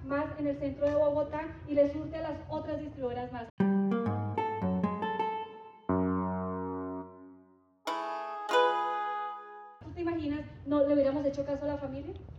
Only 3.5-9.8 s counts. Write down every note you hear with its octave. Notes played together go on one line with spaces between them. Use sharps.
G3
A#3
G#2
A4
F#2
G#3
A4
A4
F#2
A3 E4 G#4
G#3 F4 G#4 B4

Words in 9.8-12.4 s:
¿Tú te imaginas, no le hubiéramos hecho caso a la familia?